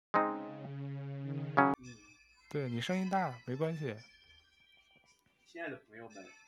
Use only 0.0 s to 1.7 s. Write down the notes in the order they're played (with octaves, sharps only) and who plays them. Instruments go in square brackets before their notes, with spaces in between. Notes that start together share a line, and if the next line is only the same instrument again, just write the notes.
[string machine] C#3 [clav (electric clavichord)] G#3 C4 D#4
[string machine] C#3
D#3
[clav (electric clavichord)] C#3 F#3 C#4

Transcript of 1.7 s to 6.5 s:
嗯，对你声音大，没关系。亲爱的朋友们，